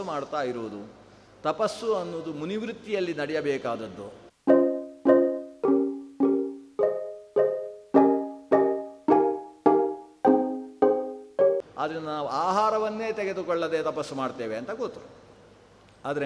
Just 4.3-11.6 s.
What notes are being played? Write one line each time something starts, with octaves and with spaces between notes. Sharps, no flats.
C#4 F4 C5 D#5
C#4 F4 C5 D#5
C#4 G4 A#4
C#4 G4 A#4
G#4 C5 D#5
G#4 C5 D#5
C#4 G4 A#4 D#5 G#5
C#4 G4 A#4 D#5 G#5
D#4 G4 A#4 F5 G#5
D#4 G4 A#4 F5 G#5
C4 D#4 G#4 C5 G5
C4 D#4 G#4 C5 G5
G4 A#4 C#5